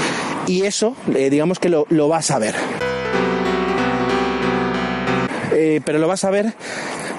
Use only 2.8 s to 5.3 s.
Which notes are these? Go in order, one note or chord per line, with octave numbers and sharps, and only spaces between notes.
C2 B4
A4
C3 F#3 B3 G4
C2 F#4
G4
C3 F#3 B3 F#4
F#4
C2 G4
C3 F#3 B3
C2
C3 F#3 B3